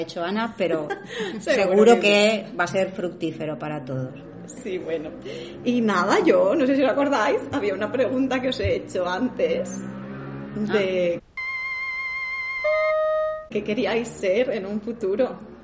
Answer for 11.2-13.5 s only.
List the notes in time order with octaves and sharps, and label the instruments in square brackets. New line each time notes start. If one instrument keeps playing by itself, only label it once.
[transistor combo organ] C6
[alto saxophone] D#5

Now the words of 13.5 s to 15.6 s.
qué queríais ser en un futuro.